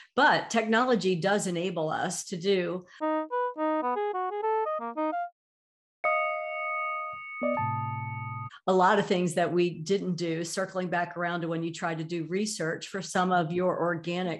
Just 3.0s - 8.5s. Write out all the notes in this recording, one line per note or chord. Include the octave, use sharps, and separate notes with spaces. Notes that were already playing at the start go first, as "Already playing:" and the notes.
D#4
B4
D#4
B3
G#4
F#4
G#4
A4
D#5
A#3
D#4
F5
D#5 F5 D#6 C#7
B3 D5 D#5
A2 C3 A5